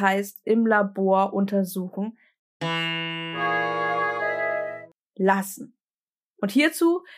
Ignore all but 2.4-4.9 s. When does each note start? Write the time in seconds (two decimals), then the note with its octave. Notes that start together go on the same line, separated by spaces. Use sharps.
2.61 E3
3.34 A#2 G#4 F5 C#6
4.20 D#5 E5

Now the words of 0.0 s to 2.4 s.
heißt im Labor untersuchen